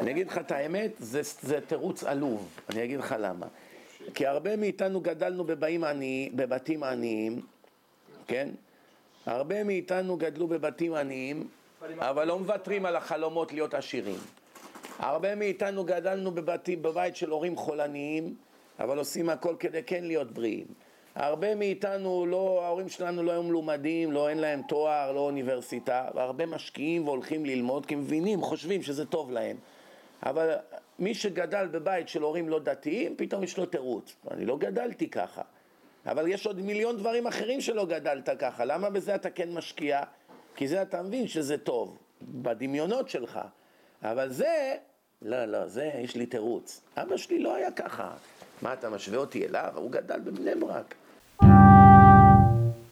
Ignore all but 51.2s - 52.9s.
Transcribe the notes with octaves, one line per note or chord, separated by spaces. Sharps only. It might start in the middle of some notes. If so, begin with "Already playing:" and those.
D1 G2 A#2 C#3 G3 G4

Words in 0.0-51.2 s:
אני אגיד לך את האמת, זה, זה תירוץ עלוב, אני אגיד לך למה. כי הרבה מאיתנו גדלנו בבאים עני, בבתים עניים, כן? הרבה מאיתנו גדלו בבתים עניים, אבל לא מוותרים על החלומות להיות עשירים. הרבה מאיתנו גדלנו בבית של הורים חולניים, אבל עושים הכל כדי כן להיות בריאים. הרבה מאיתנו, לא, ההורים שלנו לא היו מלומדים, לא אין להם תואר, לא אוניברסיטה, והרבה משקיעים והולכים ללמוד כי מבינים, חושבים שזה טוב להם. אבל מי שגדל בבית של הורים לא דתיים, פתאום יש לו תירוץ. אני לא גדלתי ככה. אבל יש עוד מיליון דברים אחרים שלא גדלת ככה. למה בזה אתה כן משקיע? כי זה אתה מבין שזה טוב, בדמיונות שלך. אבל זה, לא, לא, זה, יש לי תירוץ. אבא שלי לא היה ככה. מה, אתה משווה אותי אליו? הוא גדל בבני ברק.